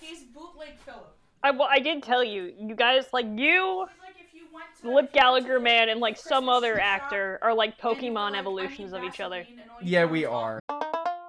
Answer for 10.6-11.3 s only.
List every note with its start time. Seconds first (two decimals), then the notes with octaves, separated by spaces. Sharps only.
10.69 D4
10.81 D#4
10.93 E4
11.05 F4